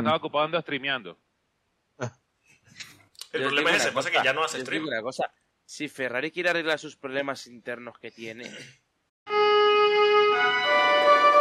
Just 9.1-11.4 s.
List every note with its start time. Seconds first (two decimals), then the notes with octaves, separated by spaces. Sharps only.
9.29 G#4
10.35 F#5 B5
10.66 D5
11.05 D5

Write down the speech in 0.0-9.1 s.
estaba ocupado ando streameando. El Yo problema es ese, pasa que ya no hace stream. una cosa, si Ferrari quiere arreglar sus problemas internos que tiene,